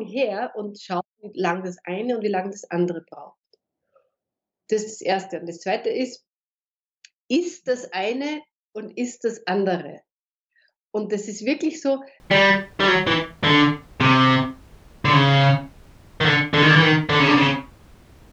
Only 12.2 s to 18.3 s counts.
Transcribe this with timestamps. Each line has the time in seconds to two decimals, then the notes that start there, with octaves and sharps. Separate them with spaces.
12.31 G3
12.80 G3
12.88 F#3
13.07 E3
13.44 D3
14.00 C3
15.05 D3
15.13 C#3
16.21 D#3
16.25 D3
16.54 D3
16.62 D#3
16.70 D3
16.76 E3
16.82 D#3
17.09 D3
17.19 C#3
17.27 D3
17.37 C#3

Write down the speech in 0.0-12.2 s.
her und schau, wie lang das eine und wie lang das andere braucht. Das ist das Erste. Und das Zweite ist, ist das eine und ist das andere. Und das ist wirklich so,